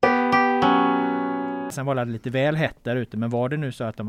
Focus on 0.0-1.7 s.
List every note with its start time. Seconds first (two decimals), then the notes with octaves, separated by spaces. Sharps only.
0.03 B3 G4
0.32 G4
0.62 F#3 C#4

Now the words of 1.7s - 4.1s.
Sen var det lite väl hett där ute men var det nu så att de